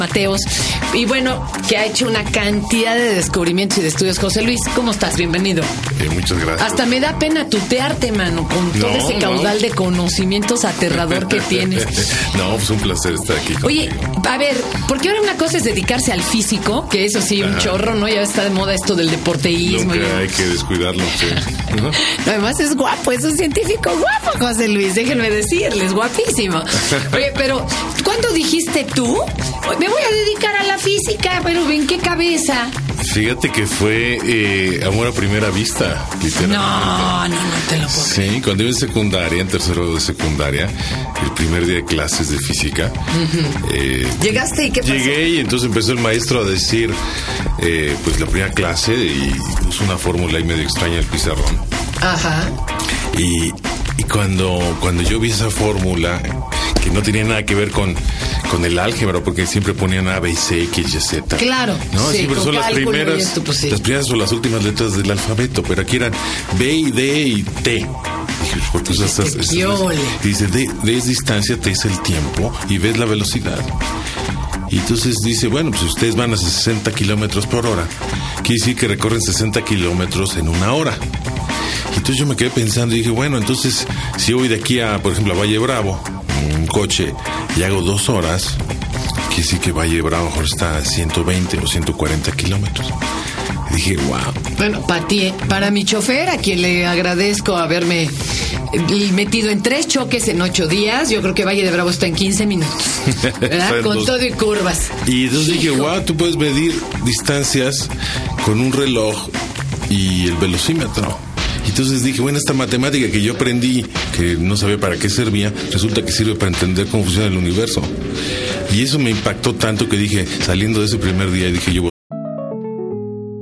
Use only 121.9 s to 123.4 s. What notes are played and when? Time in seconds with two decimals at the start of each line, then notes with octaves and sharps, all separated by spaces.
122.11 D#3 A3 C#4 E5
122.25 D#5
122.38 C#5
122.51 C#3 F#3 A3 A4
122.64 A4
122.78 F#4
122.91 A2 G#3 B3 G#4